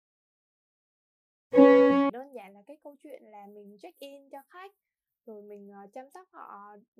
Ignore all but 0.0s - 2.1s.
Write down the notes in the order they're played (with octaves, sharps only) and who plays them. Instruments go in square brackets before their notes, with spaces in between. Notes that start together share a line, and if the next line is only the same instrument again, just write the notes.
[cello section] C#4 [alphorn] B4